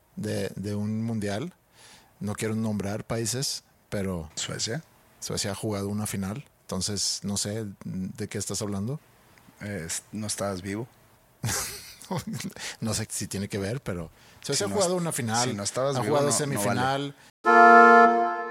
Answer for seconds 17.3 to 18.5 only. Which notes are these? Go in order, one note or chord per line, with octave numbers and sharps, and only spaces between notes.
A#3 F4 A4